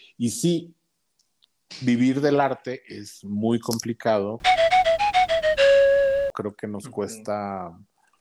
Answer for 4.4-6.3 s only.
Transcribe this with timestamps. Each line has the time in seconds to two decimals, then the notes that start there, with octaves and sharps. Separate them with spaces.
4.45 F#5
4.57 E5
4.71 F#5
4.85 E5
4.99 G#5
5.14 F#5
5.29 E5
5.43 D#5
5.57 C#5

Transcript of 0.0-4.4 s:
y sí, vivir del arte es muy complicado.